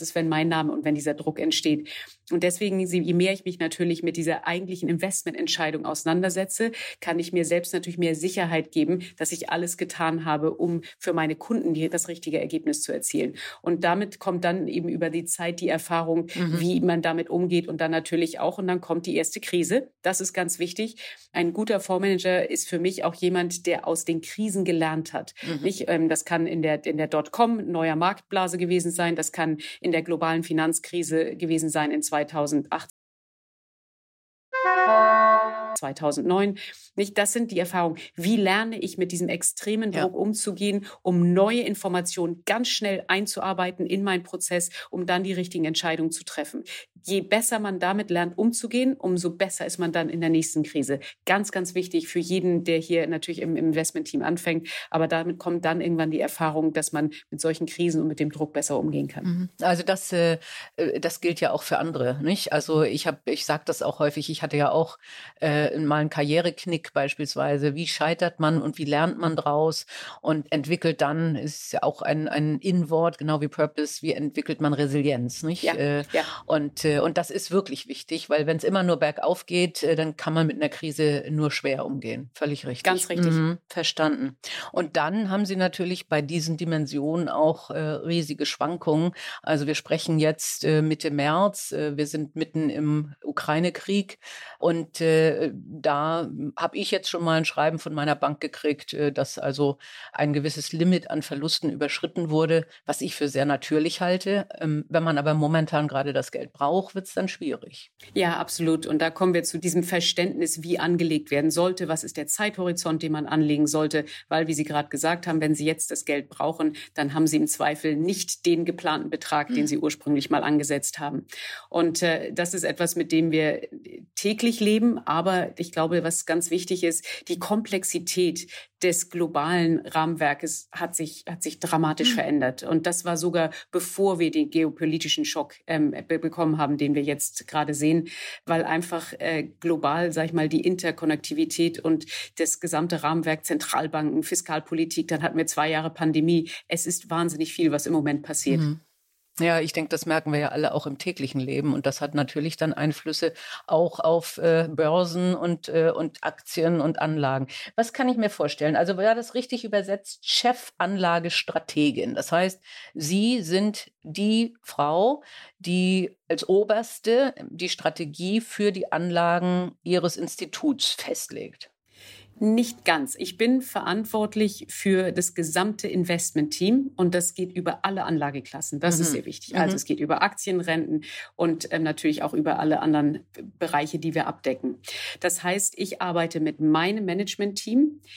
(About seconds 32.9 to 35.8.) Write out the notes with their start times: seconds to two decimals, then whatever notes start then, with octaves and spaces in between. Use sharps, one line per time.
34.53 C5
34.65 F#4
34.76 F#4
34.87 A3